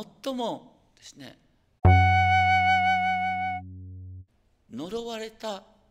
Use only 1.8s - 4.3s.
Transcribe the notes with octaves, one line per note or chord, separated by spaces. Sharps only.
F#2 F#5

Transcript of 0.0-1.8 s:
最もですね、